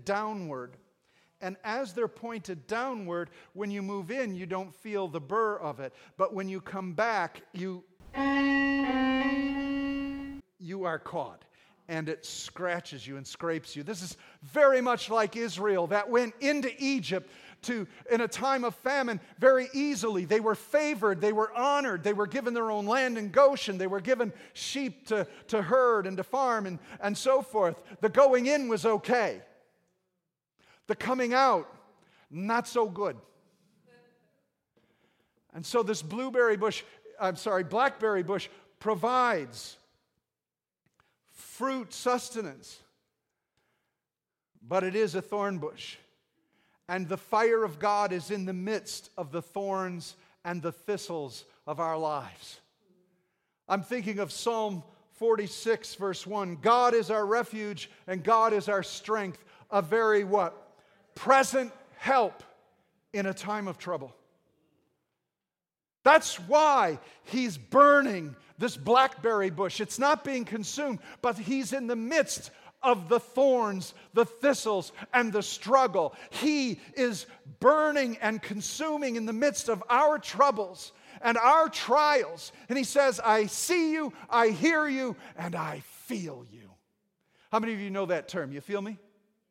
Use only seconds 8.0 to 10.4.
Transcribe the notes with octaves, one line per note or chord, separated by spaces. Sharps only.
C#4
C4
C#4
C#4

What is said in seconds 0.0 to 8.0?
downward. And as they're pointed downward, when you move in, you don't feel the burr of it. But when you come back, you,